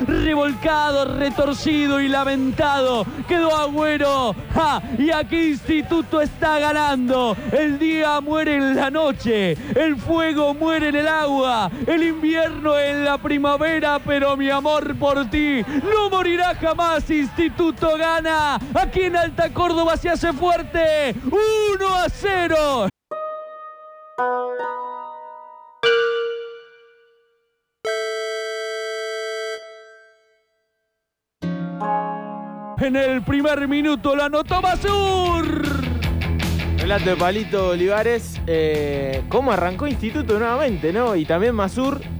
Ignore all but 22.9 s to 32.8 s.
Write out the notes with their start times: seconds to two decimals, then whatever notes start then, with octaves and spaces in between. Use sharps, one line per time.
23.11 D#5
24.18 B3
24.59 A#5 B5
25.83 A#4 D6 F6 F#6
27.85 A4 E5 G6
31.42 F3 C#4 D#4
31.80 G#3 C#5